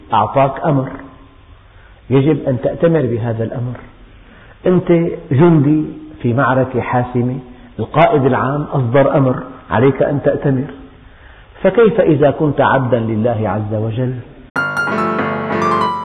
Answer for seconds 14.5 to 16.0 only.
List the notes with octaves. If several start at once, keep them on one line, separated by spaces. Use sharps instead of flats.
G1 F6
F6
G2 F3 A3
E6
G1
G2 F3 A3
D6
C6
B5